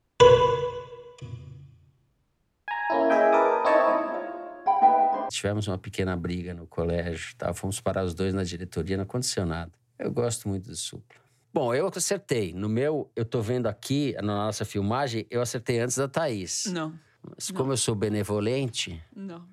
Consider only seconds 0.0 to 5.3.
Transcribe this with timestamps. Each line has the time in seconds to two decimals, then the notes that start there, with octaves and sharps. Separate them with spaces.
0.20 B4
2.68 G#5 A#5
2.90 A#3 C#4 E4
3.09 G#4 D#5 E5 G5 G#5
3.32 A#4 B4 A5 D6 D#6
3.65 C4 D#4 E4 C#5 D#5 A5
3.88 D#4 E4
4.12 F4 C#5
4.66 F#5 G5 B5
4.82 D#4 B4 E5 G5
5.12 D4 C5 B5